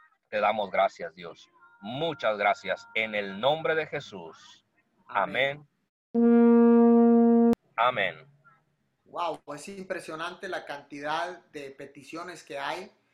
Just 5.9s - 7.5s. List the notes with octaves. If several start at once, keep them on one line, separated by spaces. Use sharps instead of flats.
A#3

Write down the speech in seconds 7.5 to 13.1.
Amén. Wow, es impresionante la cantidad de peticiones que hay.